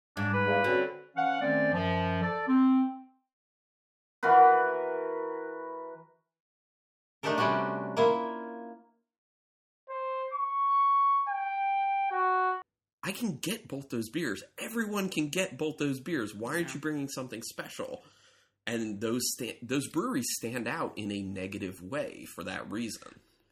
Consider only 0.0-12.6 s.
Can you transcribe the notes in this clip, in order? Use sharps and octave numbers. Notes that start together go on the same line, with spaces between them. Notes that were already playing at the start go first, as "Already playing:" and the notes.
G#2 D4
B4
E2 A#3
D3 C4 C#4 F#4
E3 C#4 F5 F#5
D#3 A3 C4 C#4 C5 D5
F#2 F3
A4 D5
C4
E3 F#4 A#4 B4
A3 D4 D#4 G4 A4 A#4
C3 G3 C#4 D4 F#4
A#3 E4 F4
C5
C#6
G5
F#4